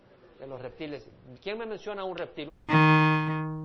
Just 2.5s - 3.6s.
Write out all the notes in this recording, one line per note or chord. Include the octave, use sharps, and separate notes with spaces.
D#3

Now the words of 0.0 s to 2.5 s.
de los reptiles. ¿Quién me menciona un reptil?